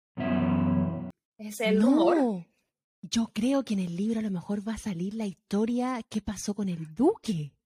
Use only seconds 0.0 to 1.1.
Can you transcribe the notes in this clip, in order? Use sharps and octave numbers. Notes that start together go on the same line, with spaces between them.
F#2 B2 E3 C#4 E5